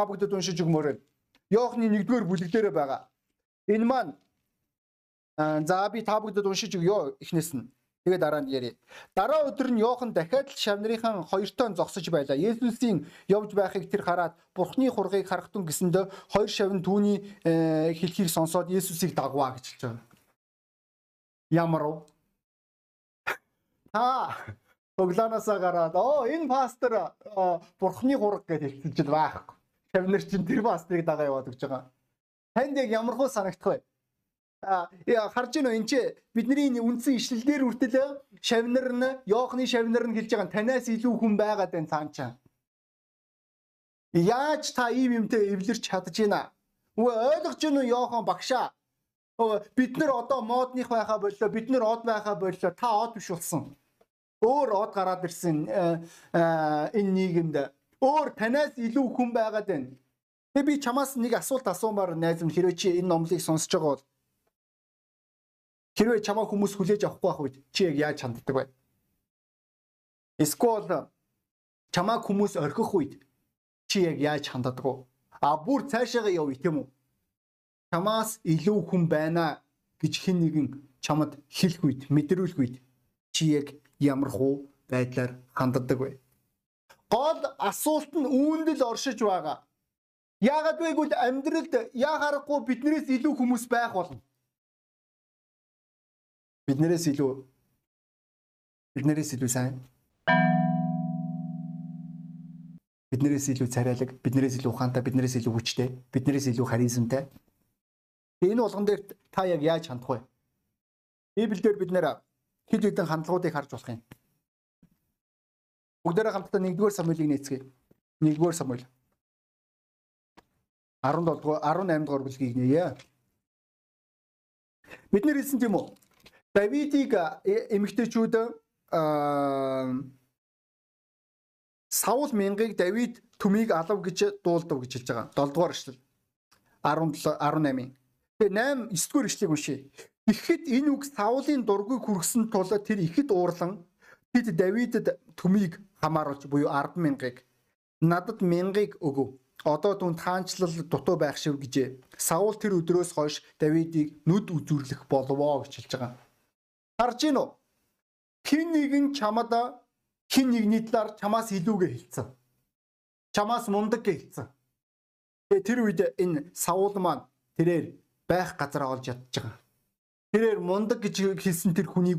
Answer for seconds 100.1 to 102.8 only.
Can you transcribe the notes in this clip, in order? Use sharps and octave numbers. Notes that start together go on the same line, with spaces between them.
E3 F#3 B3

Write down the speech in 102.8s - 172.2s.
биднээс илүү царайлаг биднээс илүү ухаантай биднээс илүү хүчтэй биднээс илүү харизмтай энэ болгон дээр та яг яаж хандах вэ Библиэлд бид нэр хэд хэдэн хандлагуудыг харж болох юм бүгдээрээ хамтдаа 1-р Самуилыг нээцгээе 1-р Самуил 17 дугаар 18 дугаар бүлгийг нээе бид нэр хэлсэн тийм үү Давидыг эмэгтэйчүүд Саул мянгаыг Давид төмийг алав гэж дуулдав гэж хэлж байгаа. 7 дугаар эшлэл 17 18-ийн. Тэгээ 8 9 дугаар эшлэгийг уншъя. Ихэд энэ үг Саулын дургүй хүргэсэн тул тэр ихэд уурлан бид Давидэд төмийг хамааруулж буюу 10 мянгаыг надад мянгаыг өгөв. Одоо түн таанчлал дутуу байх шив гэжээ. Саул тэр өдрөөс хойш Давидыг нүд үзүрлэх болвоо гэж хэлж байгаа. Харж гин үү? хин нэгэн чамд хин нэгний талаар чамаас илүүгээ хэлсэн. Чамаас мундаг гэж хэлсэн. Тэгээ тэр үед энэ Саул маань тэрээр байх газар олж байгаа. Тэрээр мундаг гэж хэлсэн тэр хүнийг